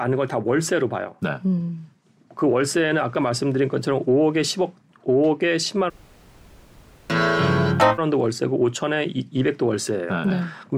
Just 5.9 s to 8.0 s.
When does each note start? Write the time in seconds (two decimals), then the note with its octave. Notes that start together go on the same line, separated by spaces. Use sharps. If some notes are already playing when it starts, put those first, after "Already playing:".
7.10 E2 A2
7.39 G2 C#3 F3
7.80 A2 A3 C4 D#4